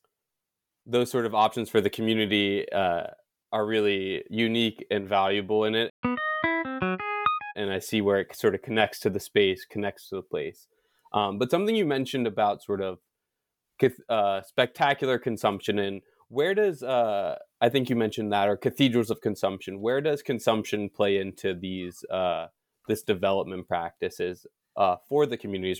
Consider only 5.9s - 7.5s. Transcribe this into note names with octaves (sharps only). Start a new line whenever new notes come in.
B3
D#5
E4
C4
F#3
G#4
D#6
G#5